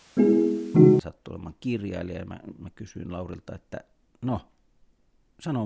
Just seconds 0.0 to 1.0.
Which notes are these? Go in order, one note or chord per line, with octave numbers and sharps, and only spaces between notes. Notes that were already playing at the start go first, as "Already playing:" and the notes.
G#3 B3 E4 G#4
C#3 E3 G#3 D#4 F#4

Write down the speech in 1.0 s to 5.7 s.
sattui olemaan kirjailija ja mä, mä kysyin Laurilta, että no, sano